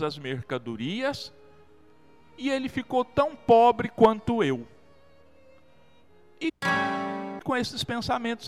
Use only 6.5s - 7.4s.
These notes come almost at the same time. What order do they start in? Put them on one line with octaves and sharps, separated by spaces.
C#4 G3 A3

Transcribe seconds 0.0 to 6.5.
as mercadorias e ele ficou tão pobre quanto eu. E